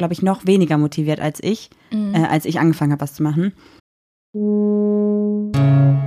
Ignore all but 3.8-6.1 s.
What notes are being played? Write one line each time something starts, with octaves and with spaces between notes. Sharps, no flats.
G#3
A2 C#3